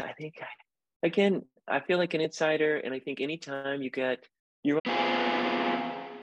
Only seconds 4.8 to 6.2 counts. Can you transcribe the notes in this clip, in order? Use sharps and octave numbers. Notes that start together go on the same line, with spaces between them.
B3 C4 F4 G#4